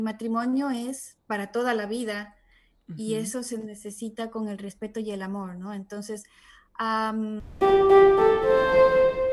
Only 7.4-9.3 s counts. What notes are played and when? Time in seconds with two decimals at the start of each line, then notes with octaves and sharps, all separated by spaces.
7.61 G4
7.90 G4
8.18 A4
8.46 C5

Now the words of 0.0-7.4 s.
matrimonio es para toda la vida y eso se necesita con el respeto y el amor, ¿no? Entonces,